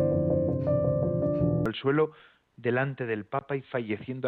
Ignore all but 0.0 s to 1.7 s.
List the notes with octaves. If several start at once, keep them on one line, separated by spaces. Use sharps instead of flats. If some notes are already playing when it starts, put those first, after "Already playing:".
Already playing: G1 E3 B3 C5 D5
F2 C5
G1 C5
C3 C5
E1 D5
D2 C5
F3 C5
D3 D5
E1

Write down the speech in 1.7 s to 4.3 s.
al suelo delante del Papa y falleciendo